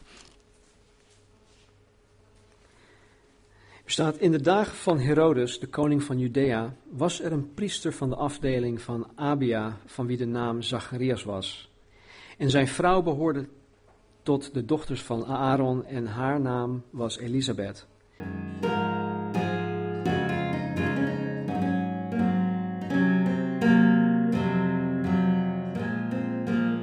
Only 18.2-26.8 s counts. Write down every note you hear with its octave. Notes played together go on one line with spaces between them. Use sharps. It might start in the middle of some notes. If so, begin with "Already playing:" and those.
Already playing: F#2 D#3 G#3
G#2 F3 G#3 A#4
G#2 F3 G#3 G#4
F2 C#3 G#3 F#4
F4
D#4
F2 C#3 G#3 F4
D#4
C#4
D#4
G#2 F#3 C#4 D#4
C#4
A#3
G#2 F#3 C4
D#4
C3 F#3 C#4
C4
C3 F#3 A#3
F2 C3 F#3 C4
F2 C3 F#3
A#2 F3 G#3 A#3
C4
A#2 F3 G#3 A#3